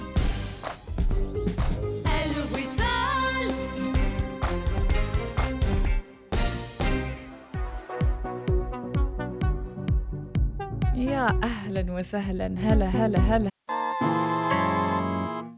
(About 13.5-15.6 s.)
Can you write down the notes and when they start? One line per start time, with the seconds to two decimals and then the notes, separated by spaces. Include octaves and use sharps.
13.69 A#3 D#4 C5 A5
14.01 A#2 E3 E4 G#4 C6
14.51 F#2 G#3 C#5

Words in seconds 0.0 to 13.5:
الوصال. يا أهلا وسهلا هلا هلا هلا